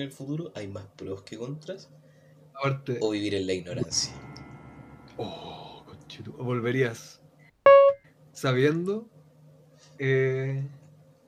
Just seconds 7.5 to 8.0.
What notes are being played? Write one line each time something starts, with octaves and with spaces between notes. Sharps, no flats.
C#5